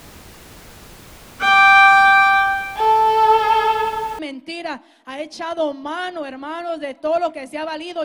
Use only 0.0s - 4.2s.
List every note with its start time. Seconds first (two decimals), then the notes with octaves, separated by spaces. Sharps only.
1.41 G5 D6
2.76 A4